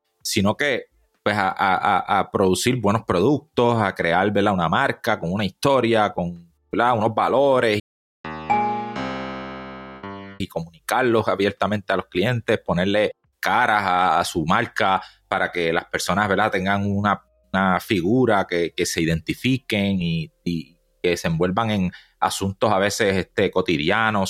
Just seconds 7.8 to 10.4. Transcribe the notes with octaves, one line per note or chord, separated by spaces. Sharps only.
D#2
A#2 G#3 G#5
C2 C4
G2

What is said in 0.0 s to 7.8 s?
sino que pues a, producir buenos productos, a crear una marca con una historia, con unos valores